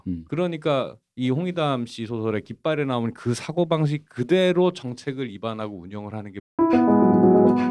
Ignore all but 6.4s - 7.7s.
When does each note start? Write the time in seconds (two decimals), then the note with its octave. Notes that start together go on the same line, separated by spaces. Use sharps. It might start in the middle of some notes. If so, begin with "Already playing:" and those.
6.59 E4
6.73 B3
6.88 G#3
7.02 F#3
7.13 F#3
7.23 F#3
7.34 G#3
7.44 B3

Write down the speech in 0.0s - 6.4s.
음. 그러니까 이 홍의담 씨 소설의 깃발에 나오는 그 사고방식 그대로 정책을 위반하고 운영을 하는 게